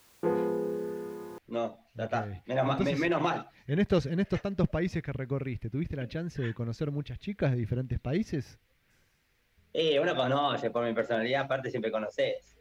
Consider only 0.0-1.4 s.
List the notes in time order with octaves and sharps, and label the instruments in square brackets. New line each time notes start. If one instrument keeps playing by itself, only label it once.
[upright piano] F3 G#3 B3